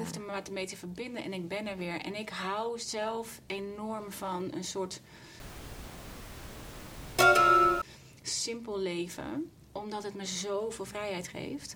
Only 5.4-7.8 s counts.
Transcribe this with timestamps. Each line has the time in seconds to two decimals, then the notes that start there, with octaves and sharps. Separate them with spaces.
7.19 F#4 E5 F5
7.35 F#3 F4 E6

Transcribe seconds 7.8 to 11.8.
simpel leven. Omdat het me zoveel vrijheid geeft.